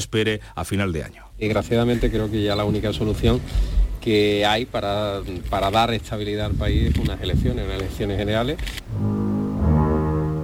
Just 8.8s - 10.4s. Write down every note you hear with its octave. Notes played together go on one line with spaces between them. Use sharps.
G#1
D#2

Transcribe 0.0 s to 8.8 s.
espere a final de año. Desgraciadamente creo que ya la única solución que hay para, para dar estabilidad al país es unas elecciones, unas elecciones generales